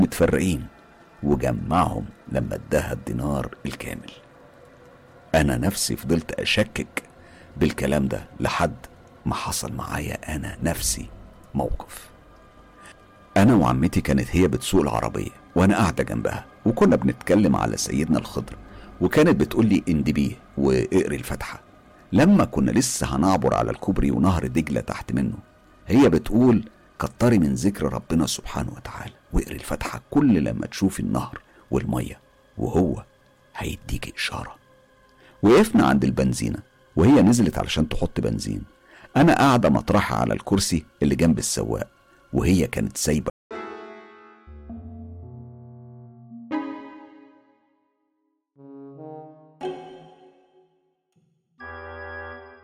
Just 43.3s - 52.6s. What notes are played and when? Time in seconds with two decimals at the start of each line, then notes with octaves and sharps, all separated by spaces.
43.51 A3 E4 F#4 G#4
44.47 D2
44.69 F2 A#3
45.22 B2
46.51 C#4 D#4 G#4 B5
48.57 C#3
48.96 D#3
49.61 C#4 F#4 C5
51.60 E2 G4 G#6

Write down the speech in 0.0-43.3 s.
متفرقين. وجمعهم لما اداها الدينار الكامل. أنا نفسي فضلت أشكك بالكلام ده لحد ما حصل معايا أنا نفسي موقف. أنا وعمتي كانت هي بتسوق العربية وأنا قاعدة جنبها وكنا بنتكلم على سيدنا الخضر وكانت بتقول لي اندبيه واقري الفاتحة. لما كنا لسه هنعبر على الكوبري ونهر دجلة تحت منه هي بتقول كتري من ذكر ربنا سبحانه وتعالى. واقري الفاتحة كل لما تشوفي النهر والمية وهو هيديكي إشارة. وقفنا عند البنزينة وهي نزلت علشان تحط بنزين. أنا قاعدة مطرحها على الكرسي اللي جنب السواق وهي كانت سايبة